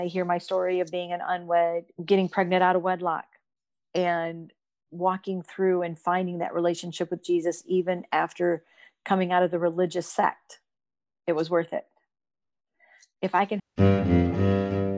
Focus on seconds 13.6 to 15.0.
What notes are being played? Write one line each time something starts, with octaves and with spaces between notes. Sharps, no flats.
G2
F2
G2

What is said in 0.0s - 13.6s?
they hear my story of being an unwed, getting pregnant out of wedlock, and walking through and finding that relationship with Jesus, even after coming out of the religious sect, it was worth it. If I can